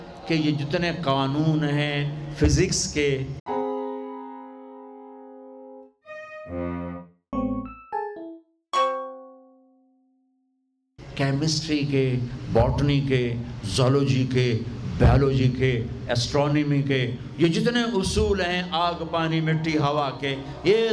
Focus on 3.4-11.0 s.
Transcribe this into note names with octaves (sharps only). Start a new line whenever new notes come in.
C4 G#4 F#5 A#5 B5
D#5
F2
A1 G#3 B3 C4 C#5 C#6
E6
G#4 A4 G#5 A5
E4
C4 F#4 C#6